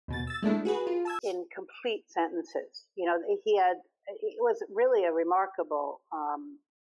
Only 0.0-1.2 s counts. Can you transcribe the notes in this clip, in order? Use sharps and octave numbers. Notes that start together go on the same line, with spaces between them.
D#2 B2 A6
E6 A6
G#3 A3 D4 E4
F#4 G#4 B4
F4
A5 E6 G#6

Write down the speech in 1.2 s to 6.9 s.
in complete sentences. You know, he had, it was really a remarkable, um,